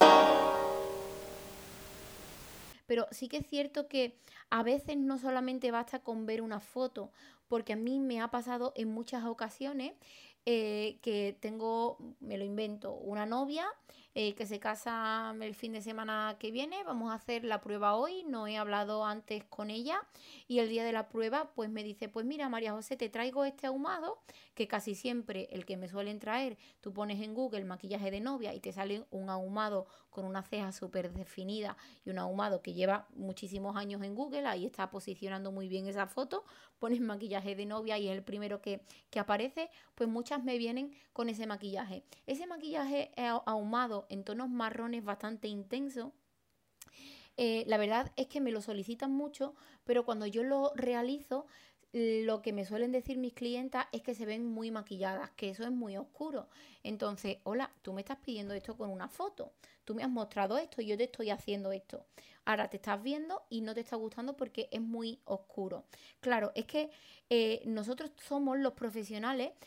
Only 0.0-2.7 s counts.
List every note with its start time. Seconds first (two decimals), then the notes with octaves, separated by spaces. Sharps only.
0.01 D#3 G3 C#4 D#4 A#4